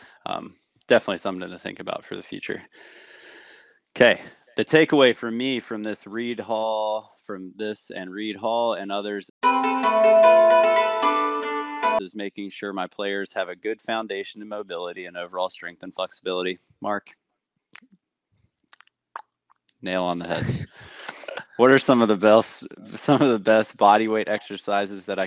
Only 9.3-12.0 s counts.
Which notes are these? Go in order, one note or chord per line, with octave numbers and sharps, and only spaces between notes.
C4 B4
A4
A3 B4
A4
F4 B4
B4
A4
B4
D4 B4
D4
A3 B4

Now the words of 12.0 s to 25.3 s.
is making sure my players have a good foundation in mobility and overall strength and flexibility. Mark, nail on the head. what are some of the best some of the best body weight exercises that I